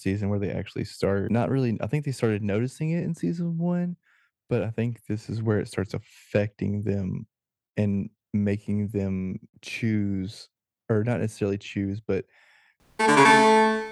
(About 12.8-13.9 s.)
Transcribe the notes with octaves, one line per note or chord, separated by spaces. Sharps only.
A3
D3
C#3
A3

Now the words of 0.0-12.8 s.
season where they actually start not really i think they started noticing it in season one but I think this is where it starts affecting them and making them choose, or not necessarily choose, but